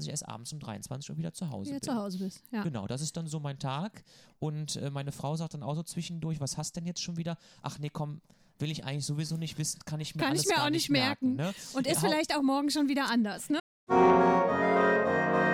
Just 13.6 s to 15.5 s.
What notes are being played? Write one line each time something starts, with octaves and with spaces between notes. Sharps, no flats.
F2 C3 F#3 A#3 F#4 A#4
A#4 C#5
F#2 C#3 A3 D#5
F5
C5 D#5
F#2 D#3 A#3 C5 D#5
C5 D#5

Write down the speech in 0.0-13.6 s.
ich erst abends um 23 Uhr wieder zu Hause wieder bin. zu Hause bist, ja. Genau, das ist dann so mein Tag. Und äh, meine Frau sagt dann auch so zwischendurch, was hast denn jetzt schon wieder? Ach nee, komm, will ich eigentlich sowieso nicht wissen, kann ich mir kann alles ich mir auch nicht merken. merken ne? Und ist vielleicht auch morgen schon wieder anders, ne?